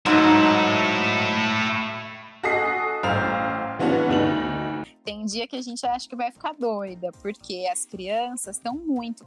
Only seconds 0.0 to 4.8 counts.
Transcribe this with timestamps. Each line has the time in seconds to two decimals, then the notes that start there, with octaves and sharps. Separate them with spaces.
0.06 G#2 F#3 A3 D#4 E4
2.43 F#4 A4 D#5 G#5 D#6 C7
3.03 A1 C5 F5 F7
3.79 E3 B3 C#4 D4 F#4
4.09 D2 D#4 F#7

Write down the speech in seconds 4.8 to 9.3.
tem dia que a gente acha que vai ficar doida, porque as crianças estão muito